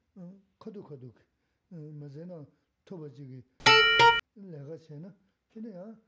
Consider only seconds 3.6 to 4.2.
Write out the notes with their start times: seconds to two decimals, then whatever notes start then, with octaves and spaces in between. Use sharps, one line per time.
3.66 A4 F6 A#6 D7 F#7
3.99 A#4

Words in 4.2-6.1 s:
lē gā chē na, yīni yā